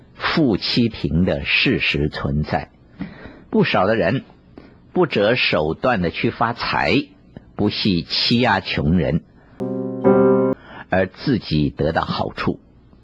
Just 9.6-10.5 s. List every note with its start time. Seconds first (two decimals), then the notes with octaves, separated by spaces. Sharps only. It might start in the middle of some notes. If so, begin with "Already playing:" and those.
Already playing: B2 G3 C4
10.04 B2 G3 C4 G4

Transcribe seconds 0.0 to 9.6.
负欺平的事实存在，不少的人不择手段的去发财，不惜欺压穷人，